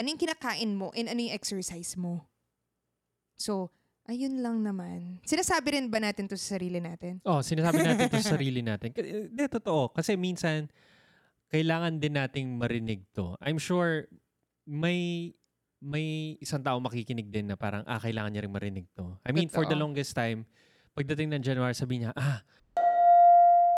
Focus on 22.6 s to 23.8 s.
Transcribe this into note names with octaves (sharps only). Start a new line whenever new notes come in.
F5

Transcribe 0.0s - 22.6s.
Ano yung kinakain mo and ano yung exercise mo. So, ayun lang naman. Sinasabi rin ba natin to sa sarili natin? Oh, sinasabi natin to sa sarili natin. Hindi, totoo. Kasi minsan, kailangan din nating marinig to. I'm sure may may isang tao makikinig din na parang, ah, kailangan niya rin marinig to. I mean, for the Totoo. longest time, pagdating ng January, sabi niya, ah,